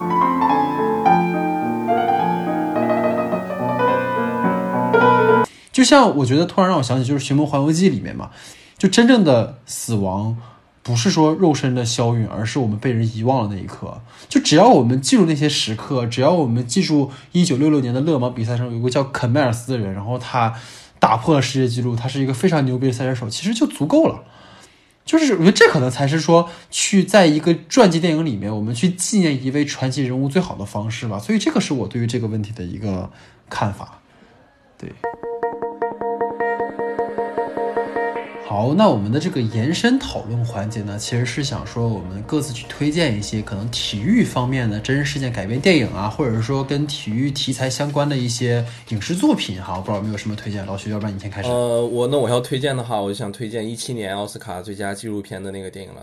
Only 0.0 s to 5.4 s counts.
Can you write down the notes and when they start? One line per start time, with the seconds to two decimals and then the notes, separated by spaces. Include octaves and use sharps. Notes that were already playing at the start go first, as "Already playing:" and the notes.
Already playing: D3 F3 A3 C#6
0.10 B5
0.21 C4 C6
0.41 A5
0.49 D3 G#5
0.78 A3
1.06 F3 G5
1.34 D#4
1.62 A#2
1.88 A#3 F5
1.97 F#5
2.08 G5
2.19 F3 G#5
2.47 D#4
2.75 A#2 D#5
2.82 E5
2.89 D#5
2.97 E5
3.03 A#3 D#5
3.11 E5
3.18 D#5
3.32 F#3 D#5
3.50 D5
3.60 B2
3.69 D5
3.79 B4
3.88 B2 C5
4.16 A#3
4.44 F#3
4.73 B2
4.93 A#4
5.01 B2 B4
5.18 A4
5.29 A#3 A#4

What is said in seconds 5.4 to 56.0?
就像我觉得突然让我想起，就是《寻梦环游记》里面嘛，就真正的死亡不是说肉身的消陨，而是我们被人遗忘了那一刻。就只要我们记住那些时刻，只要我们记住一九六六年的勒芒比赛上有个叫肯迈尔斯的人，然后他打破了世界纪录，他是一个非常牛逼的赛车手，其实就足够了。就是我觉得这可能才是说去在一个传记电影里面，我们去纪念一位传奇人物最好的方式吧。所以这个是我对于这个问题的一个看法，对。好，那我们的这个延伸讨论环节呢，其实是想说我们各自去推荐一些可能体育方面的真实事件改编电影啊，或者是说跟体育题材相关的一些影视作品哈。我不知道有没有什么推荐，老徐，要不然你先开始。呃，我那我要推荐的话，我就想推荐一七年奥斯卡最佳纪录片的那个电影了。